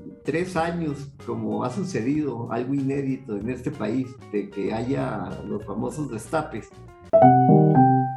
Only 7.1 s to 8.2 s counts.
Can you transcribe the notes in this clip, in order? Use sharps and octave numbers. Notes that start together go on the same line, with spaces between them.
E5
C3 F#5
D#3 G3
C3 G5